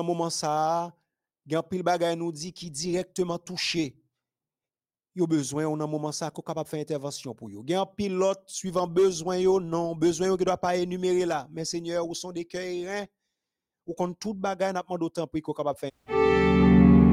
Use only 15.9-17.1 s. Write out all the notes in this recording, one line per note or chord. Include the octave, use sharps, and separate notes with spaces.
D#2 C#3 F#3 G4 A4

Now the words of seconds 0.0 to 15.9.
moment ça, il a pile bagay nous dit qui directement touché. Yo besoin on dans moment ça qu'on capable faire intervention pour yo. Il y a un pilote suivant besoin yo non, besoin qui doit pas énumérer là, mais Seigneur, où sont des cœurs ou quand tout bagay n'a pas d'autant pour qu'on capable faire